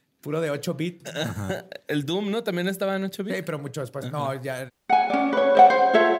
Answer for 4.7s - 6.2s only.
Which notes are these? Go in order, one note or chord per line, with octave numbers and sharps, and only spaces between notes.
F#5 G#5
C#4 D5
B4 C#5
C5 D5 F#5
C5
F4 A4 C#5 E5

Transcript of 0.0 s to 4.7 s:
puro de 8 bits. El Doom, ¿no? También estaba en 8 Sí, bits. pero mucho después. No, ya.